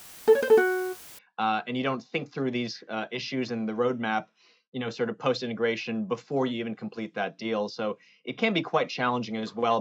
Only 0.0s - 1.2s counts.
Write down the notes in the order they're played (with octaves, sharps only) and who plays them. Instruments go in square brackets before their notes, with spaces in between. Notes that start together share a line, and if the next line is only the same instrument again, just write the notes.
[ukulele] A4
C#5
C5
A4
F#4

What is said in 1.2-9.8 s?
uh, and you don't think through these uh, issues in the roadmap, you know, sort of post integration before you even complete that deal. So it can be quite challenging as well.